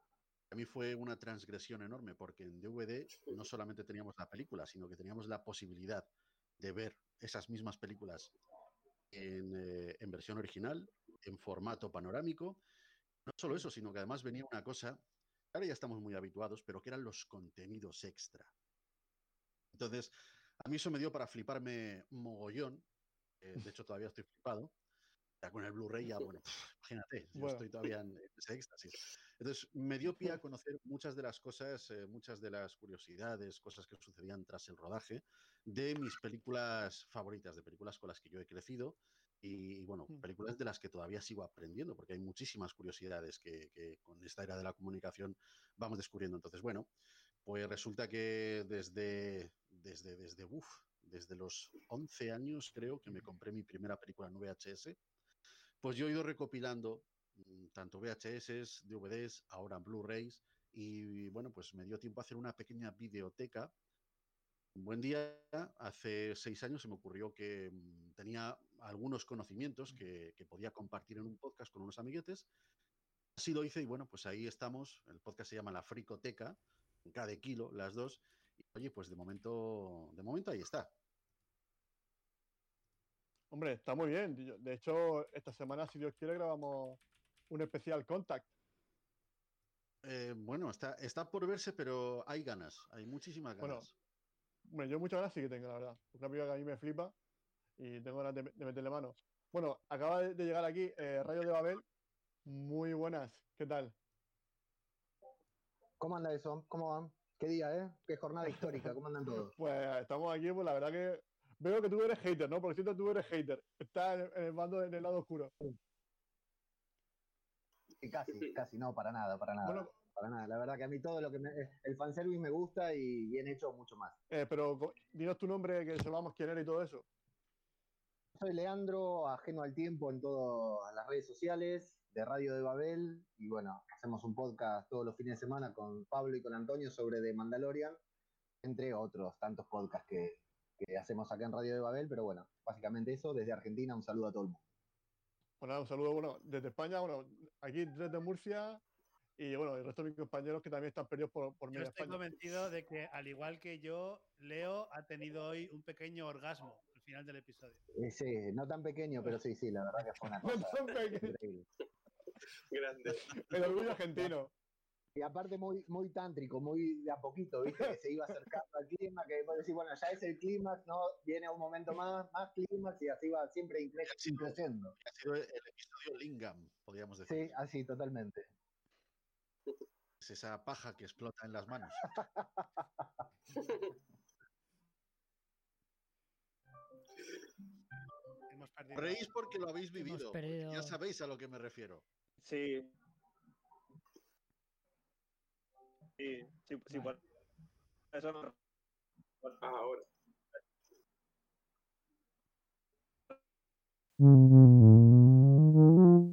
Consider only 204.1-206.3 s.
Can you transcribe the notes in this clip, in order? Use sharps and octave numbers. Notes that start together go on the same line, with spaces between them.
C#3
C3
C3
B2
A2
A#2
B2
C3
C#3
D#3
D#3
E3
F#3
F3